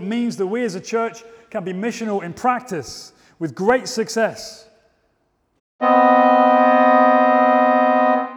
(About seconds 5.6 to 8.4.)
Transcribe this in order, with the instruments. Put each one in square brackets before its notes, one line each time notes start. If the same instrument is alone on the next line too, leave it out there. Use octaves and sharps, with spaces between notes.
[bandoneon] B3 C4 D#5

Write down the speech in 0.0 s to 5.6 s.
It means that we as a church can be missional in practice with great success.